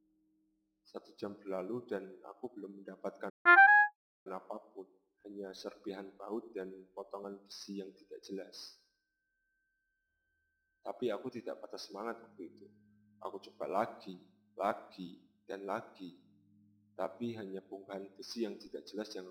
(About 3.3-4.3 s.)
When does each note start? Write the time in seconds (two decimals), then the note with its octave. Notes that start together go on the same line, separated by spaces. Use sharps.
3.46 F4
3.57 G5
3.67 G#5